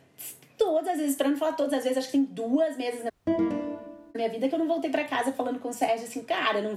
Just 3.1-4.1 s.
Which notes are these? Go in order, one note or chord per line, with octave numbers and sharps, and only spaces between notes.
E4
A#3
D4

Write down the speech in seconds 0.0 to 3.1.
Todas as vezes, pra não falar todas as vezes, acho que tem duas mesas na